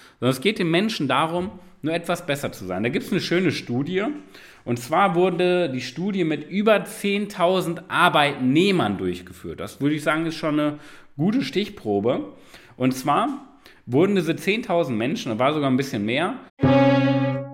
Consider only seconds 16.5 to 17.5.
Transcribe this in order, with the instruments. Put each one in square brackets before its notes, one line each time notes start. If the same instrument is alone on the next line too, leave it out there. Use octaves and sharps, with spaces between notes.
[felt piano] C3 [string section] C#4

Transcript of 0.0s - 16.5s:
sondern es geht den Menschen darum, nur etwas besser zu sein. Da gibt es eine schöne Studie. Und zwar wurde die Studie mit über 10.000 Arbeitnehmern durchgeführt. Das würde ich sagen, ist schon eine gute Stichprobe. Und zwar wurden diese 10.000 Menschen, da war sogar ein bisschen mehr,